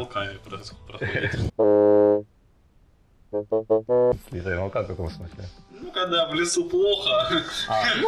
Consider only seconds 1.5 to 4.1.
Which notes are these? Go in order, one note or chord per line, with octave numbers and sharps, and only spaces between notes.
A2
G#2
G#2
A2
A2
B2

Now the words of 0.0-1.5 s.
волками проходит.